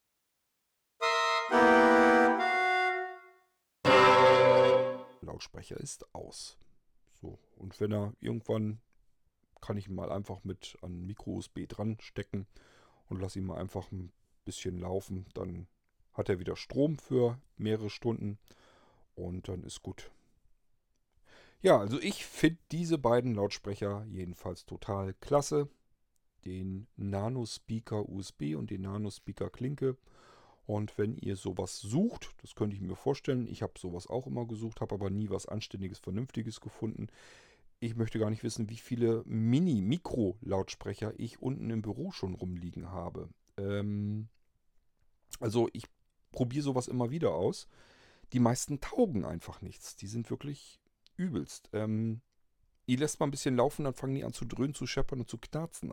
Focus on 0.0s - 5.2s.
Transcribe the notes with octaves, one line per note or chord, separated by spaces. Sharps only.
A#4 E5 C6 D#6
A#3 B3 E4 G4 F#5 G5
F#4 F5
G2 B2 C4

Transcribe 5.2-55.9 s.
Lautsprecher ist aus. So, und wenn er irgendwann kann ich ihn mal einfach mit an Micro-USB dran stecken und lasse ihn mal einfach ein bisschen laufen. Dann hat er wieder Strom für mehrere Stunden und dann ist gut. Ja, also ich finde diese beiden Lautsprecher jedenfalls total klasse. Den Nano Speaker USB und den Nano Speaker Klinke. Und wenn ihr sowas sucht, das könnte ich mir vorstellen, ich habe sowas auch immer gesucht, habe aber nie was Anständiges, Vernünftiges gefunden ich möchte gar nicht wissen, wie viele Mini-Mikro-Lautsprecher ich unten im Büro schon rumliegen habe. Ähm, also ich probiere sowas immer wieder aus. Die meisten taugen einfach nichts. Die sind wirklich übelst. Ähm, die lässt man ein bisschen laufen, dann fangen die an zu dröhnen, zu scheppern und zu knarzen